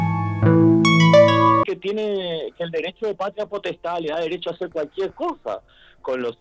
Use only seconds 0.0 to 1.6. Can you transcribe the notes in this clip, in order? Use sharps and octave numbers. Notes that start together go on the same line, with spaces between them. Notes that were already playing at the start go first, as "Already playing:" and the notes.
Already playing: G#2 E3 G#5 A5 C#6
A2 E3
C#6
B5
D5
C#5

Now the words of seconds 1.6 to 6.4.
que tiene que el derecho de patria potestad le da derecho a hacer cualquier cosa con los